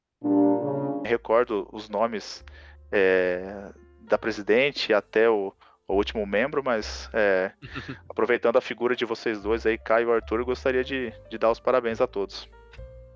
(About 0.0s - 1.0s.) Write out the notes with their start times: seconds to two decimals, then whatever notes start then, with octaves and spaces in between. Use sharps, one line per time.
0.24 A#2 G3 D4
0.62 C#3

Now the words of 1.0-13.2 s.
recordo os nomes é, da presidente até o, o último membro, mas é, aproveitando a figura de vocês dois aí, Caio e Arthur, eu gostaria de, de dar os parabéns a todos.